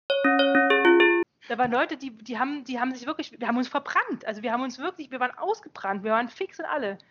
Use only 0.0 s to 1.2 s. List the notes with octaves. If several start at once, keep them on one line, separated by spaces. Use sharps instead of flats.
C#5
C#4
C#5
C#4
G#4
F4
G#4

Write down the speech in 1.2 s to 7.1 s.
da waren Leute, die, die haben, die haben sich wirklich, wir haben uns verbrannt. Also wir haben uns wirklich, wir waren ausgebrannt, wir waren fix und alle.